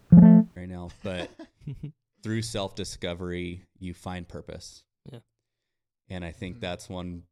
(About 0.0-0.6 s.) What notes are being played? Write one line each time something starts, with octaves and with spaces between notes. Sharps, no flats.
F3 G#3 A3